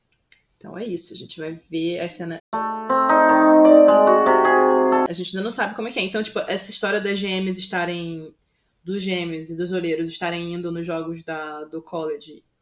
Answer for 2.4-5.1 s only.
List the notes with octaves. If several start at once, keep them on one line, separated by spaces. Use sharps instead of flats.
A3
C4
D#4
D#3
D5
G#3
F#4
C3
G#4
A4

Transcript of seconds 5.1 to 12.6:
A gente ainda não sabe como é que é. Então, tipo, essa história das GMs estarem. Dos GMs e dos olheiros estarem indo nos jogos da, do college